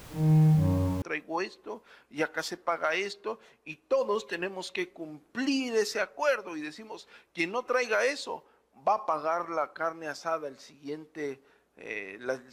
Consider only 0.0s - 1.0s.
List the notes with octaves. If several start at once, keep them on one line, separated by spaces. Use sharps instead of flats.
D#3
F#2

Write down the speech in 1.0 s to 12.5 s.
traigo esto, y acá se paga esto, y todos tenemos que cumplir ese acuerdo y decimos, quien no traiga eso va a pagar la carne asada el siguiente, eh, el